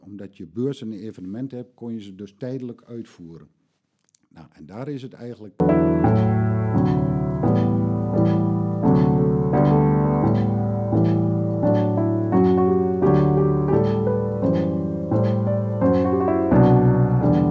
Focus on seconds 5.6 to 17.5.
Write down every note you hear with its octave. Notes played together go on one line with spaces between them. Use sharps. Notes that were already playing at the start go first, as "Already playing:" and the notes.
Already playing: E2 D3 F#3 A4 B4
E4
A2 F#3
D2 C3 F#3
A2 E3 G3 B3
A2 E3 G3
D2 C3 F#3 A3
A3
D2 D3 G3 B3
A3
B3
A2 G3
A2 E3 G3
A2 F#3 D4
E4
F#2 F#3 F#4
F#4
G4
D2 D3 F#3 G4
G4
G4
A2 G3 A4
B4
F#2 E3 G3 C5
A2 G3 C5
D5
F#2 F#3 C5
F#4
G4
F#4
E4
C2 B2 F#3 D4
E2 D3 G3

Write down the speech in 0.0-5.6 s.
omdat je beurs en evenement hebt, kon je ze dus tijdelijk uitvoeren. Nou, en daar is het eigenlijk